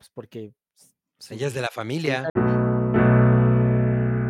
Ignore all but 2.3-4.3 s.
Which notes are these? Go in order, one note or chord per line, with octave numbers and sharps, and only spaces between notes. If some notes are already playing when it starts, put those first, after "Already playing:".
B1 B2 A3
B1 B2 A3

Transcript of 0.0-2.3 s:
Pues porque Pues ella es de la familia.